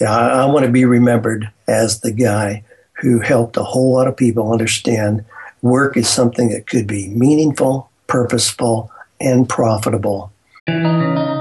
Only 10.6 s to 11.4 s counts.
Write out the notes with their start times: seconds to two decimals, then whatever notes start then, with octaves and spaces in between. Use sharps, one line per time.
10.68 E3
10.85 D#4
11.00 C#3
11.16 D#4